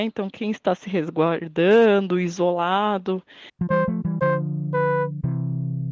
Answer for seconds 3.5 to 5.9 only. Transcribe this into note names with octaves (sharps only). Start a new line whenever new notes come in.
F3
E3 G3 C5
F3 A3
E3 G3
D3 F3 C5
B4
C3 E3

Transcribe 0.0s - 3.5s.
Então, quem está se resguardando, isolado,